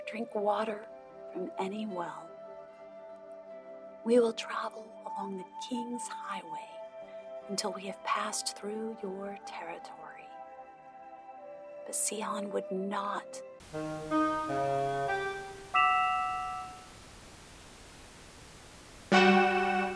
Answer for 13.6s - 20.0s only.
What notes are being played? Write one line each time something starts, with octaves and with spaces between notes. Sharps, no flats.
D#3
D#4
C#3
G4
F#5 D6 E6 B6 E7 F7
G3 F#4 F#5 G5 E7